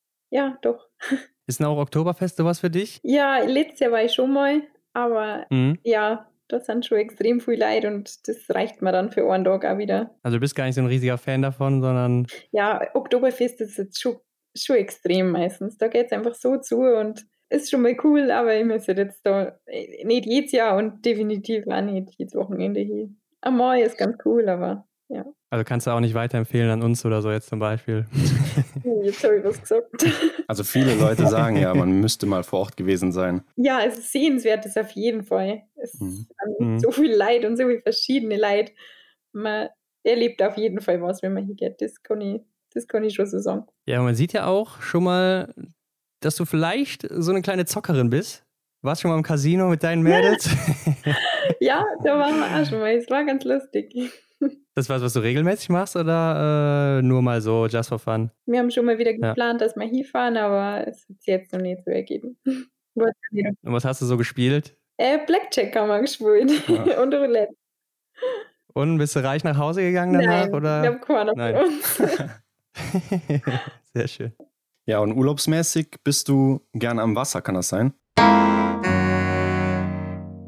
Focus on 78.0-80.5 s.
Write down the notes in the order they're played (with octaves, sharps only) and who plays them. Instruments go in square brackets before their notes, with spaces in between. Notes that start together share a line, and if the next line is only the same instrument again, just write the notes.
[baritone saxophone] F2 [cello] G#3 E4 [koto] A#3
[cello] F#2 D#3 [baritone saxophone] F#3